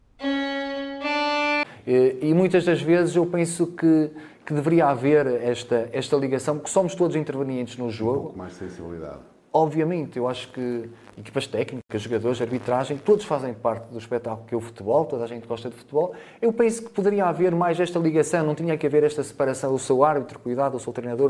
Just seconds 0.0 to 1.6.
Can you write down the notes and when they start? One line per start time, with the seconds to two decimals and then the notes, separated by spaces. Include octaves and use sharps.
0.20 C#4
1.02 D4